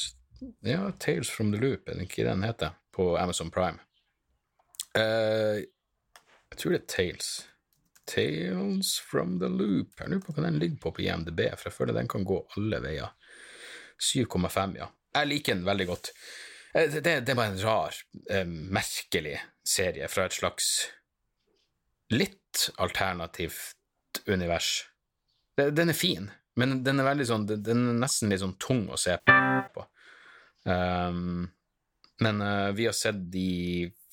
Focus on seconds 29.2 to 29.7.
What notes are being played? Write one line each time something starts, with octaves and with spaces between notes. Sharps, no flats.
C3 G3 C4 D5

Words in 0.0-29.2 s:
Ja, Tales from the Loop, er det ikke den heter? På Amazon Prime. Uh, jeg tror det er Tales. Tales from the Loop. Jeg lurer på hva den ligger på på IMDb, for jeg føler den kan gå alle veier. 7,5, ja. Jeg liker den veldig godt. Eh, det, er bare en rar, eh, merkelig serie fra et slags litt alternativt univers. Den er fin, men den er, sånn, den er nesten litt sånn tung å se